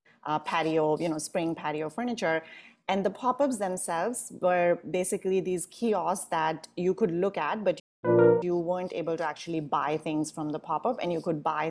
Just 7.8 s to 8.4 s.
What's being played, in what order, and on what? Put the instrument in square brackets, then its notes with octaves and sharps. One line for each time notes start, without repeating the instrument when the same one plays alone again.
[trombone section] A#2 F3 A#3 D4 [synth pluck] B4
[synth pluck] A#4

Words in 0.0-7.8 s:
uh, patio, you know, spring patio furniture. And the pop ups themselves were basically these kiosks that you could look at, but